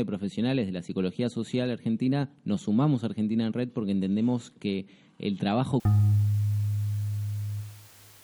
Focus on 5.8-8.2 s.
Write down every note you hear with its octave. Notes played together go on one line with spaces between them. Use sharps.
G#2